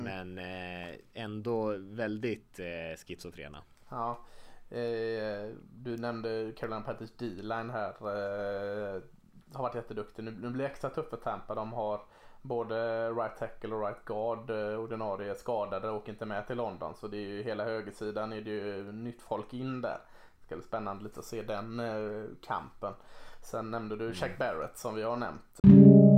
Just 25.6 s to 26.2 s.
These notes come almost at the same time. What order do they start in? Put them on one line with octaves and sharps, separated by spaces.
G3 C#3 G#3